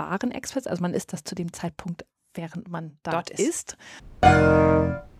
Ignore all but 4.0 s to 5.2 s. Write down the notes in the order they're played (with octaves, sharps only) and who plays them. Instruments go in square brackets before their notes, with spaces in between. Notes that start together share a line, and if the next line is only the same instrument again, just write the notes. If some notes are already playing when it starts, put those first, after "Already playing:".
[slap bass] F1 F2 [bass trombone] D#3 [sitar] E4 F4 D5 [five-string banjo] F#5